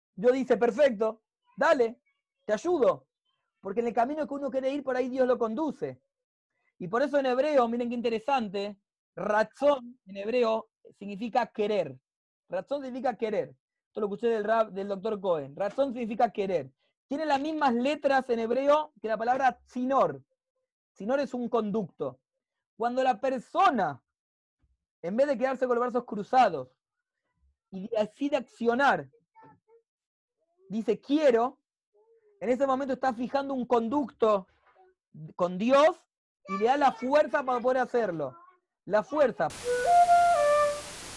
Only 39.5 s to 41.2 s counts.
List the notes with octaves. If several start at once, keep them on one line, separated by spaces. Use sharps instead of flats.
B4
F5
F5
D5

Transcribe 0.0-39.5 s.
Dios dice, perfecto, dale, te ayudo. Porque en el camino que uno quiere ir, por ahí Dios lo conduce. Y por eso en hebreo, miren qué interesante, razón en hebreo significa querer. Razón significa querer. Esto lo escuché del del doctor Cohen. Razón significa querer. Tiene las mismas letras en hebreo que la palabra sinor. Sinor es un conducto. Cuando la persona, en vez de quedarse con los brazos cruzados y decide accionar, dice quiero, en ese momento está fijando un conducto con Dios y le da la fuerza para poder hacerlo. La fuerza.